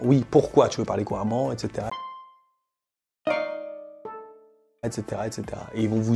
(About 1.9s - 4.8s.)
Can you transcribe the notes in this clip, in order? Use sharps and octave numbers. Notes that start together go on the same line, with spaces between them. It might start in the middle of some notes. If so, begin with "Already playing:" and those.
C6
D#4 D5 D#5 F5 C#6
A4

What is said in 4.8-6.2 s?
etc., etc. Et ils vont vous